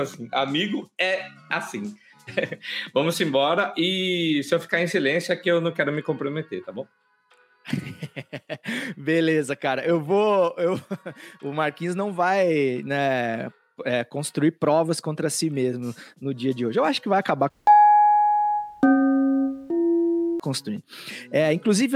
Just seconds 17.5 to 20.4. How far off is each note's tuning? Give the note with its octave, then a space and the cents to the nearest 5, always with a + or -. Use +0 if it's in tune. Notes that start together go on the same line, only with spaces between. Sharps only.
G#5 +10
C#4 -40
E4 +45